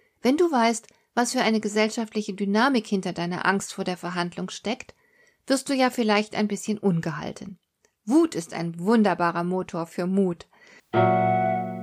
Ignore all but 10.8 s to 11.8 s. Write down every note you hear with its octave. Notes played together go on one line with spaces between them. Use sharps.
A#2 F#3 E5 F#5